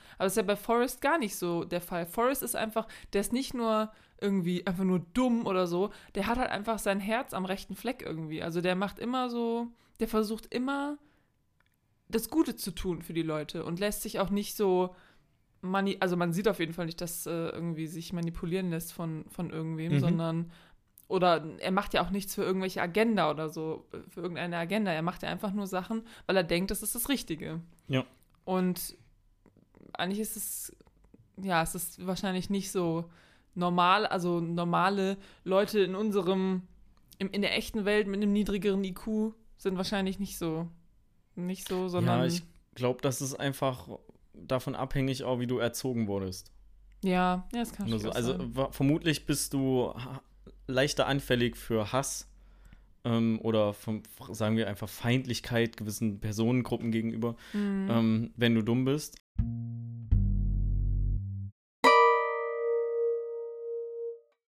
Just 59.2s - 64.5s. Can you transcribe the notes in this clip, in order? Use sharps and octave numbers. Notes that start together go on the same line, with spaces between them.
A#2
F#1 G2
A#4 D5 D#5 B5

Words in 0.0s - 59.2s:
Aber das ist ja bei Forrest gar nicht so der Fall. Forrest ist einfach, der ist nicht nur irgendwie einfach nur dumm oder so, der hat halt einfach sein Herz am rechten Fleck irgendwie. Also der macht immer so, der versucht immer das Gute zu tun für die Leute und lässt sich auch nicht so mani also man sieht auf jeden Fall nicht, dass äh, irgendwie sich manipulieren lässt von, von irgendwem, mhm. sondern oder er macht ja auch nichts für irgendwelche Agenda oder so, für irgendeine Agenda. Er macht ja einfach nur Sachen, weil er denkt, das ist das Richtige. Ja. Und eigentlich ist es, ja, es ist wahrscheinlich nicht so normal, also normale Leute in unserem, in, in der echten Welt mit einem niedrigeren IQ sind wahrscheinlich nicht so, nicht so, sondern. Ja, ich glaube, das ist einfach davon abhängig, auch wie du erzogen wurdest. Ja, ja, das kann schon so. Also vermutlich bist du leichter anfällig für Hass ähm, oder vom, sagen wir einfach Feindlichkeit gewissen Personengruppen gegenüber, mhm. ähm, wenn du dumm bist.